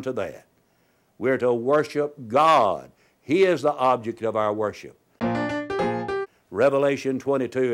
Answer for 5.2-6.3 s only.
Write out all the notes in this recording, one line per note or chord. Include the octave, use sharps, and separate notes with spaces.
A#2 F3 A#3
D4
D4
G4
A#2 F3 G#4
G4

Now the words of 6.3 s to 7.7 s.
Revelation 22